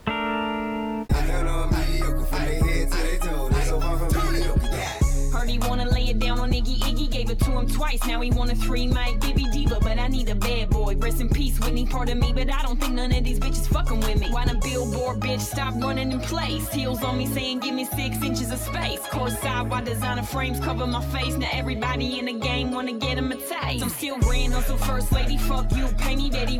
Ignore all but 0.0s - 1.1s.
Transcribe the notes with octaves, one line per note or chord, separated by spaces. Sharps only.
A3 D4 A#4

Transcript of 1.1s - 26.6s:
None of them mediocre. From their head to their toe. They so far from mediocre. Yeah. Heard he wanna lay it down on Iggy Iggy, gave it to him twice. Now he want a three mic Gibby Diva, but I need a bad boy. Rest in peace, Whitney, part of me, but I don't think none of these bitches fucking with me. Why the billboard bitch stop running in place? Heels on me saying give me six inches of space. Course side, why designer frames cover my face? Now everybody in the game wanna get him a taste. I'm still grand hustle first lady, fuck you, pay me daddy.